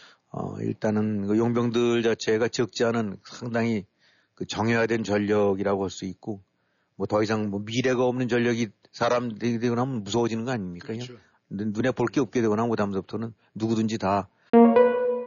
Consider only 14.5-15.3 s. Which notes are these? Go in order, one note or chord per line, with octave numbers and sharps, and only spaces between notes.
A#3
C#5
B4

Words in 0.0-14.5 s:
어, 일단은 그 용병들 자체가 적지 않은 상당히 그 정형화된 전력이라고 할 수 있고 뭐 더 이상 뭐 미래가 없는 전력이 사람들이 되거나 하면 무서워지는 거 아닙니까? 그렇죠. 눈- 눈에 볼 게 없게 되거나 그 다음부터는 누구든지 다